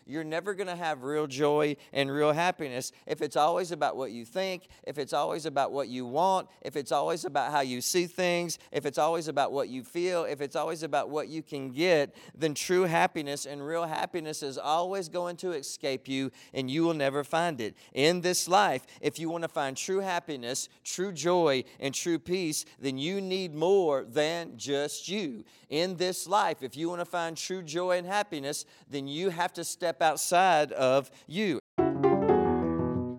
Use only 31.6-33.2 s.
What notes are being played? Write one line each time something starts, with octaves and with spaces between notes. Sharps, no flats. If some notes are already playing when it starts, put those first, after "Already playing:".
C#3 E4 F#4
C#3
F4 G4
G3
A4
E2 F#4 G#4
E2
E3
B2
B2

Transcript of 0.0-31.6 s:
you're never going to have real joy and real happiness. If it's always about what you think, if it's always about what you want, if it's always about how you see things, if it's always about what you feel, if it's always about what you can get, then true happiness and real happiness is always going to escape you and you will never find it. In this life, if you want to find true happiness, true joy, and true peace, then you need more than just you. In this life, if you want to find true joy and happiness, then you have to step outside of you.